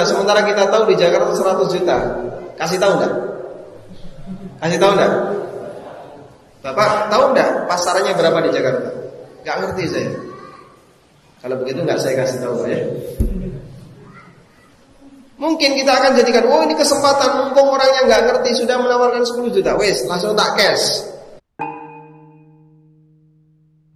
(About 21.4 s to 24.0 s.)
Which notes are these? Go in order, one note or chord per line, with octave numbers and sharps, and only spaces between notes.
D#3 D4 A5 B5